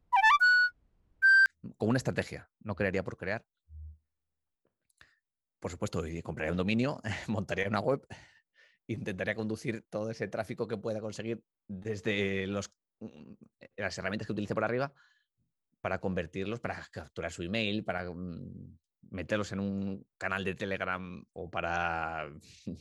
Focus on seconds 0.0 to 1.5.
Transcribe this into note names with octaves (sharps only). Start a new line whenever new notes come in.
B5
G5
A5
D6
F#6
G6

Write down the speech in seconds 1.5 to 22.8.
con una estrategia. No crearía por crear, por supuesto, compraría un dominio, montaría una web, intentaría conducir todo ese tráfico que pueda conseguir desde mm, las herramientas que utilice por arriba para convertirlos, para capturar su email, para mm, meterlos en un canal de Telegram o para